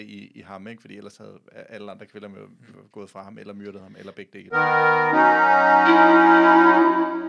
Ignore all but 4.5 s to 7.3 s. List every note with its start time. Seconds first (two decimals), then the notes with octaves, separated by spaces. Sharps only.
4.52 D#3 B3 A#4
5.12 F#3 C#4 D#4
5.86 E4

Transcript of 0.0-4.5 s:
i, i ham, ikke? fordi ellers havde alle andre kvinder med, gået fra ham, eller myrdet ham, eller begge dele.